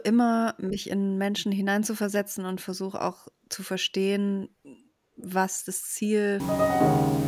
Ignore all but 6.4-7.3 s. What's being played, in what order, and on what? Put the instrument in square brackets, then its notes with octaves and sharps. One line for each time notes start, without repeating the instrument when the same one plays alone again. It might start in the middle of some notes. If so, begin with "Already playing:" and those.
Already playing: [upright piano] D#2 C#3 F#3 C#4
D#5
D#5
F#5
D#2 C#3 G#3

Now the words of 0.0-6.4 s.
immer, mich in Menschen hineinzuversetzen und versuche auch zu verstehen, was das Ziel